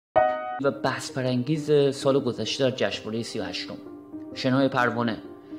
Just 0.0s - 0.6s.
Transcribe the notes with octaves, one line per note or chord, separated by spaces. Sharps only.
D#5 F#5